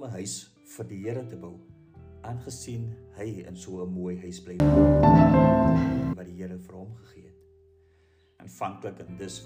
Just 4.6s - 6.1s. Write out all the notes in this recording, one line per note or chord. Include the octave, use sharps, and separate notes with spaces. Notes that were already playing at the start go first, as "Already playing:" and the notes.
Already playing: D2 D3 G3 D4
D2 D3 G3 D4
A2 E3 C4 A5
E5
A2 E3 C4 C5
C2 C3 E3
C3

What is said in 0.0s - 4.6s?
'n huis vir die Here te bou, aangesien hy in so 'n mooi huis bly